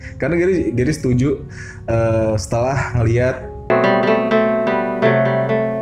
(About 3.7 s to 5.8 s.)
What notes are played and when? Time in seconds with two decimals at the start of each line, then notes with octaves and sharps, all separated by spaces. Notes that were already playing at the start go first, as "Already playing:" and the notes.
Already playing: B2 F#3 A3 C4
3.84 G3
4.03 G3 A3
4.31 A3 C4
4.67 G3 B3
5.02 C3 F#3 A3
5.25 G3
5.49 A3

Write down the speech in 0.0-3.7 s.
Karena Gary, Gary setuju eh, setelah ngelihat